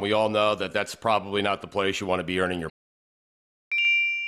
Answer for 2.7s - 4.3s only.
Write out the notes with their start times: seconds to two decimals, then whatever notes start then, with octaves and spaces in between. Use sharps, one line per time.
3.72 D7
3.78 F7
3.85 D7